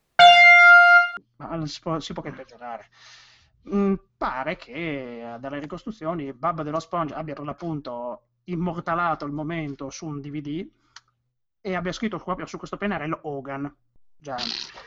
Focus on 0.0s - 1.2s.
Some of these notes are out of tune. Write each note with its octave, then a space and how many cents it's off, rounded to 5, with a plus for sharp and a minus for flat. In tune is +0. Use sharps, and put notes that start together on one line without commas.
F5 +5